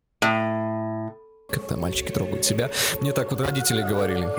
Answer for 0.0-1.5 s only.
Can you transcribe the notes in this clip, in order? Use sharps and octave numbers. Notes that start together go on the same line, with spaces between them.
A2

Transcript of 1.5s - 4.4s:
когда мальчики трогают себя, мне так вот родители говорили.